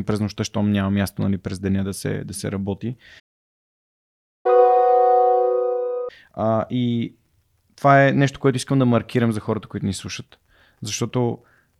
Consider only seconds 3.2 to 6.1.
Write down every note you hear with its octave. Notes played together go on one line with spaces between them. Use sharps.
F#4 B4 C5 D#6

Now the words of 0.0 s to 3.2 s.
през нощта, щом няма място нали, през деня да се, да се работи.